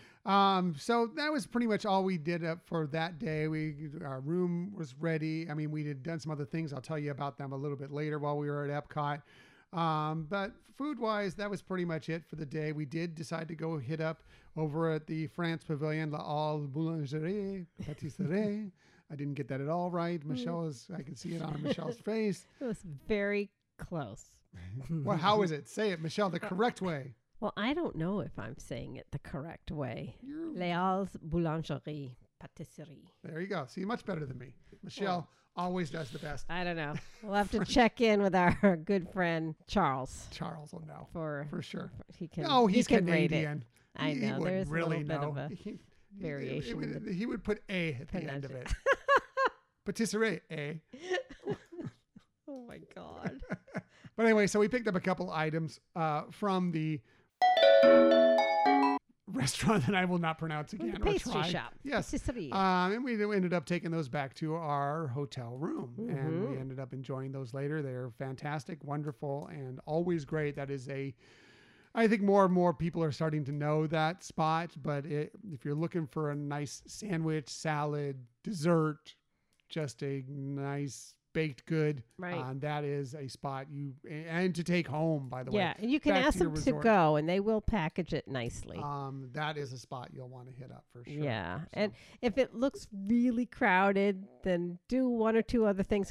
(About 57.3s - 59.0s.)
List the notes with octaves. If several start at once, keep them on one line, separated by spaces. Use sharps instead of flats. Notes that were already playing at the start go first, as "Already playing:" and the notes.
F#5
E5
C#5
B3 E4 G#4 C#5
E5
G#5
C#4 G#4 F#5
B5